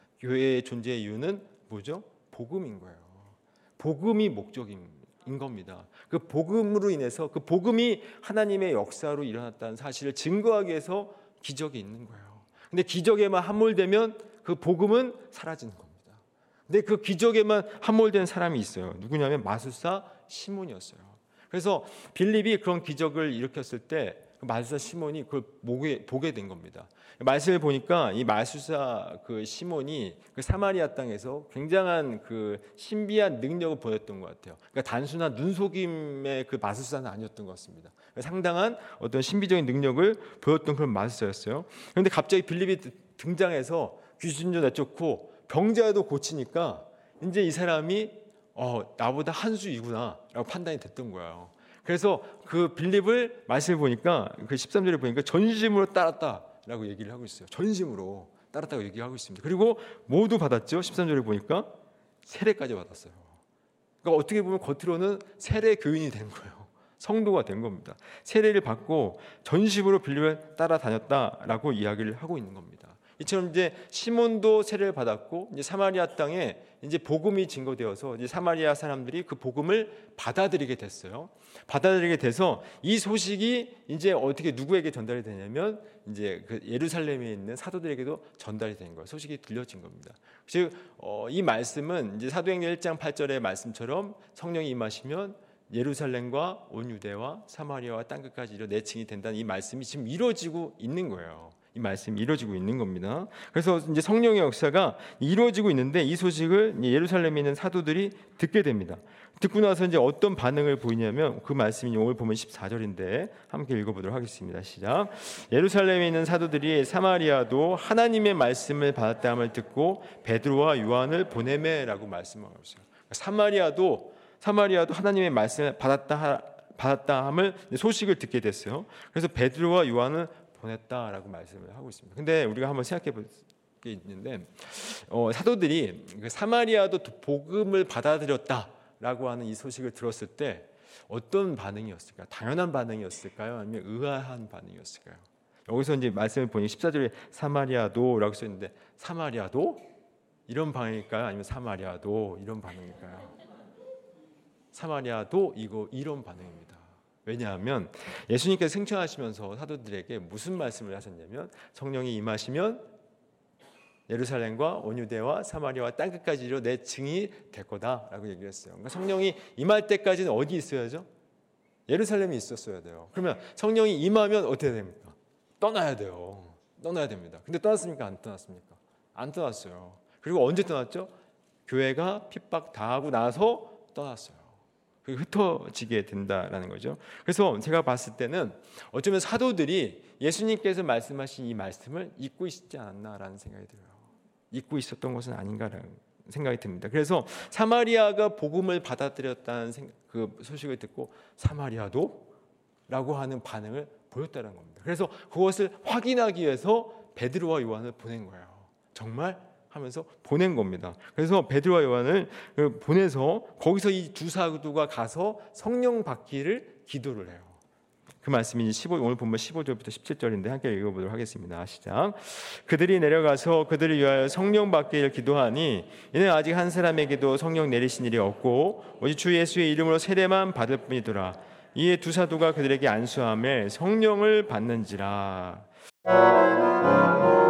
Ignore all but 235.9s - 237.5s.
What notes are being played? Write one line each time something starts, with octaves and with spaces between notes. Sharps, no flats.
A#2 F#3 B4 C#5 E5 F#5
E4 C5
B3 F4
G#2 C#3 F3 C#4 F4 B4
D#3 F#3 F4